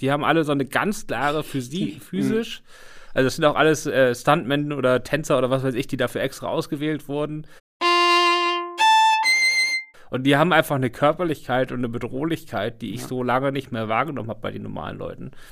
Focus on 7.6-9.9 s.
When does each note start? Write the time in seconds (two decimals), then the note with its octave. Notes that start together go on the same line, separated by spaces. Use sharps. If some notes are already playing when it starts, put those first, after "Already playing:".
7.82 F4
8.79 A5
9.25 C7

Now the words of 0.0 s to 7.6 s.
Die haben alle so eine ganz klare Physi physisch. Also das sind auch alles äh, Stuntmen oder Tänzer oder was weiß ich, die dafür extra ausgewählt wurden.